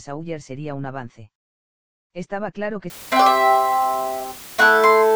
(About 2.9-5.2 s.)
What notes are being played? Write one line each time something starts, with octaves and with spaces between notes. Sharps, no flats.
C4 G4 D5 E5
E5
A3 E4 A4 F#5
C6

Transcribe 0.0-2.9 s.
Sawyer sería un avance. Estaba claro que